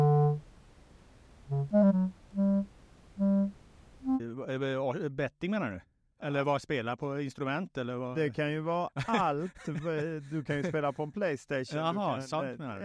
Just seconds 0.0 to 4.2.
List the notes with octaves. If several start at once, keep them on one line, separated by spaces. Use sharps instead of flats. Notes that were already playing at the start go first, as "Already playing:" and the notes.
Already playing: D3
C#3
G#3
G3
F#3
G3
G3
C4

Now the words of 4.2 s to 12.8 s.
eh, betting menar du? Eller vad spelar på instrument eller vad? Det kan ju vara allt. Du kan ju spela på en Playstation. Jaha, kan, sånt menar du?